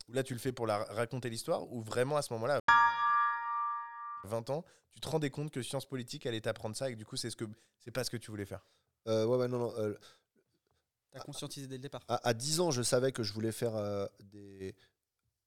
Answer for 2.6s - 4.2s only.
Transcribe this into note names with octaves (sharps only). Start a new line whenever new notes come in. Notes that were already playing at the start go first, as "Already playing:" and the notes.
A#5 D6 F6 G#6